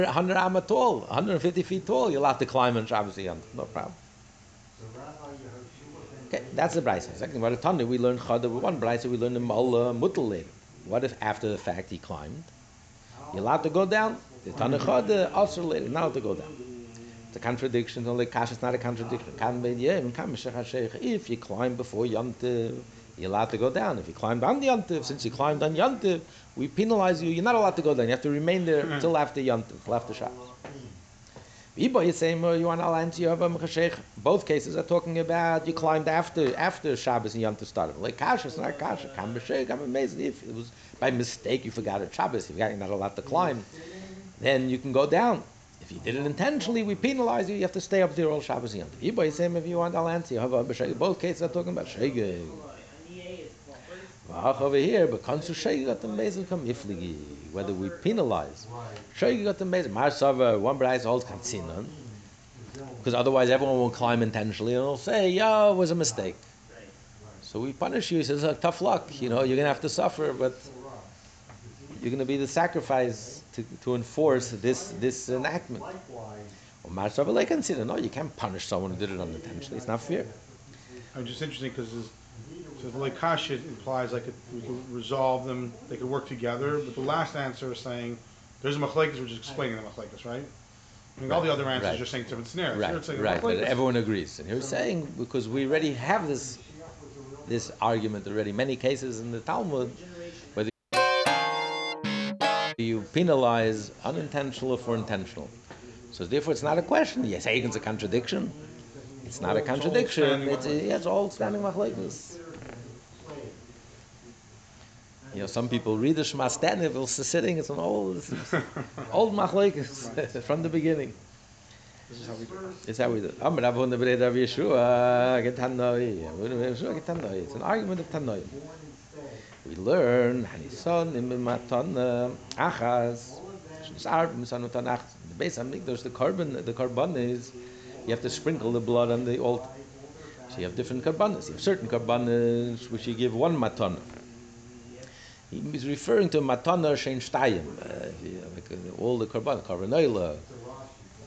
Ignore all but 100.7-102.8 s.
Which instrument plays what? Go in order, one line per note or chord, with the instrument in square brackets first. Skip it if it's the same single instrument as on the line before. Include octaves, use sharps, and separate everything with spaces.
[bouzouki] F#4 C5 [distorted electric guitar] D5
[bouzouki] D#3 [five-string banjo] F3 C#4 D4 [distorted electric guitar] F5
[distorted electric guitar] G#3 C#4
[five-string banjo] G#3 C#5 E5 [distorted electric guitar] A#4 D#5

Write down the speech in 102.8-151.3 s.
you penalize unintentional or for intentional. So therefore, it's not a question. Yes, it's a contradiction. It's not a contradiction. standing It's, yeah, it's all standing machlekes. You know, some people read the Shema standing, while sitting. It's an old, it's old machlekes from the beginning. This is how we do it. It's how we do it. Amr Rav Huna B'rei Rav Yeshua, get Huna Yeshua, get. It's an argument of Tanoi. We learn, Hanison, Im Matan, uh, Achaz, Shnisar, Misan Matan Achaz. The base Hamikdash, the korban, the korban is, you have to sprinkle the blood on the altar. So you have different korbanos. You have certain korbanos which you give one matana. He is referring to matana shein shtayim. Uh, uh, all the korban, carbonella,